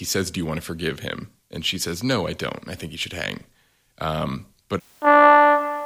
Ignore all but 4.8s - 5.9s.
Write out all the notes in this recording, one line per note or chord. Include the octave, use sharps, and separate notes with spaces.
D4